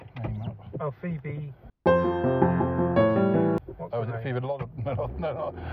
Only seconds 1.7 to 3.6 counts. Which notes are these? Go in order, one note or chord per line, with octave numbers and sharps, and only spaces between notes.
F2 C5
F3
C3
F2
F2
F3
A2 C#5
G3
E3